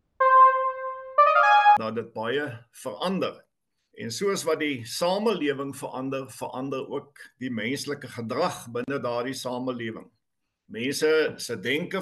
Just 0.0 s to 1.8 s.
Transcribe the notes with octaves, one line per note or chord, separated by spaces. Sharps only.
C5
D5
D#5
F5
G#5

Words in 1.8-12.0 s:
dat dit baie verander. En soos wat die samelewing verander, verander ook die menslike gedrag binne daardie samelewing. Mense se denke